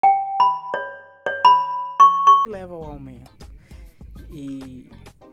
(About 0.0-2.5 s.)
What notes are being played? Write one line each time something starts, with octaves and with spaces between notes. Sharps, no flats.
G5
B5
C#5
C#5
B5
C#6
C#6